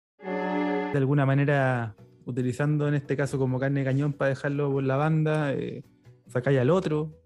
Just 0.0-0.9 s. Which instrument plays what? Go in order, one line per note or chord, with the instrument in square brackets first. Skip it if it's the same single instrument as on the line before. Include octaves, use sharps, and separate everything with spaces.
[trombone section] F#3 [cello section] D4 G#4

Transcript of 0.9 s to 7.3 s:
de alguna manera utilizando en este caso como carne de cañón para dejarlo por la banda, eh, sacáis al otro,